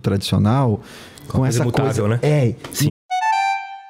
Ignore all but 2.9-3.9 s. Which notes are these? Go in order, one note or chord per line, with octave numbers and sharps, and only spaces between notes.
F#5
A5
G5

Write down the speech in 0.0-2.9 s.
tradicional com essa imutável, coisa, né? É, Sim.